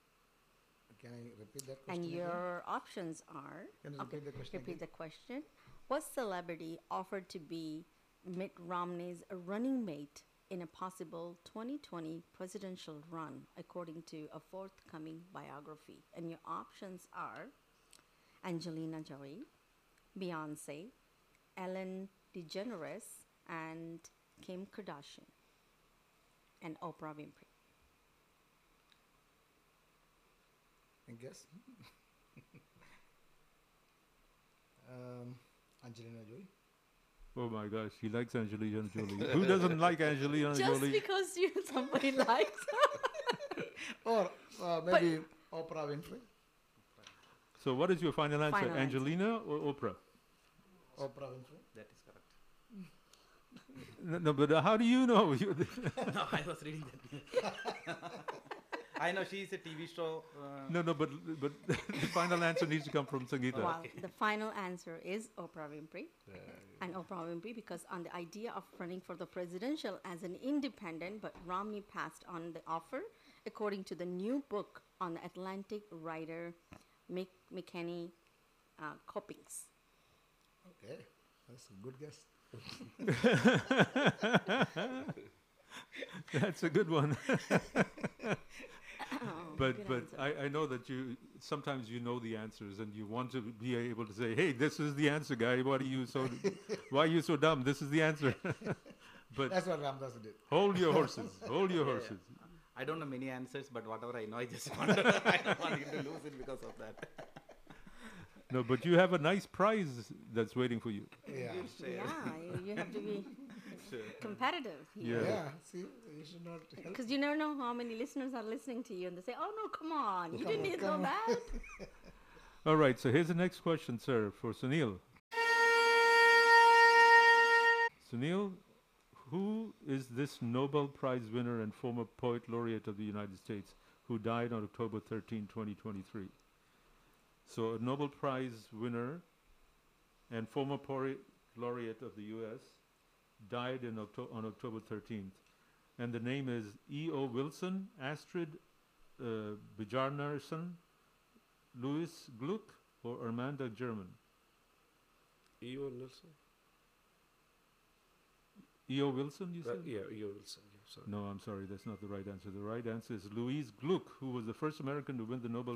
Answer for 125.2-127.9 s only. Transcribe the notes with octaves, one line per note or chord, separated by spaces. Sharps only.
A#4 A#5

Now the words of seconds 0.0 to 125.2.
Can I repeat that question? And again? your options are. Can you repeat the question Repeat again? the question. Was celebrity offered to be Mitt Romney's running mate in a possible 2020 presidential run, according to a forthcoming biography? And your options are Angelina Jolie, Beyonce, Ellen DeGeneres, and Kim Kardashian, and Oprah Winfrey. I guess. um, Angelina Jolie. Oh my gosh, he likes Angelina Jolie. Who doesn't like Angelina Just Jolie? Just because you somebody likes. Her. or uh, maybe Oprah Winfrey. So, what is your final answer? Final answer. Angelina or Oprah? Oprah Winfrey. That is correct. No, no but uh, how do you know? No, I was reading that. I know she is a TV show. Uh, no, no, but but the final answer needs to come from Sangeeta. Well, the final answer is Oprah Winfrey. And Oprah Winfrey, because on the idea of running for the presidential as an independent, but Romney passed on the offer, according to the new book on the Atlantic writer Mick McKinney uh, Coppins. Okay, that's a good guess. That's a good one. but good but answer. I, I know that you sometimes you know the answers and you want to be able to say, hey, this is the answer, guy. What are you so why are you so dumb? This is the answer. but That's what Ramdas did. hold your horses. Hold your Yeah, yeah. Horses. I don't know many answers, but whatever I know, I just want to, I don't want you to lose it because of that. No, but you have a nice prize that's waiting for you. Yeah. Yeah, you, you have to be Sure. competitive Yeah. here. Yeah, see, you should not. Because you never know how many listeners are listening to you and they say, oh no, come on, you Come didn't on, need to come know that. All right, so here's the next question, sir, for Sunil.